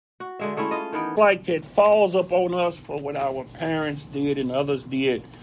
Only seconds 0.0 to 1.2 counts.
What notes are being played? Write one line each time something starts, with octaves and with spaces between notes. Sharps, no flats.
F#4
D3 G#3 E5
G#3 A3 C#4 E4
F4 D#5
D#3 E3 B3 G5